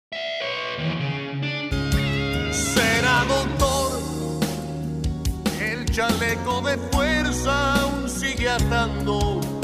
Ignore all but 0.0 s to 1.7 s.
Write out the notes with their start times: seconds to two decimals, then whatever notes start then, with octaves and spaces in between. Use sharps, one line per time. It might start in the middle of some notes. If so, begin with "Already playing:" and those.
0.13 D5 E5
0.40 B4 C#5
0.78 D#2 E3
1.00 C#3
1.43 D4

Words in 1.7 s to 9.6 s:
Será doctor el chaleco de fuerza aún sigue atando